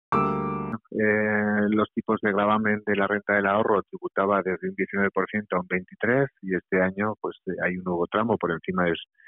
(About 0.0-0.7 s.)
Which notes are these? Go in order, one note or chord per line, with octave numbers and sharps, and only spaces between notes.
D2 D3 G3 A#3 D6 E6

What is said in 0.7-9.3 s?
eh, los tipos de gravamen de la renta del ahorro tributaba desde un 19% a un 23% y este año pues eh, hay un nuevo tramo por encima de